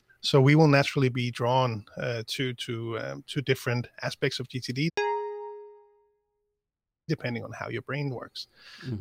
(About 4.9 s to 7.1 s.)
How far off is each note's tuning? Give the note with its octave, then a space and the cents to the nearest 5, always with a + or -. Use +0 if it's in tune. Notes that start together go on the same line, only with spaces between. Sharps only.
G#4 +0 A#5 +0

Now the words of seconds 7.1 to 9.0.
depending on how your brain works. Mm-hmm.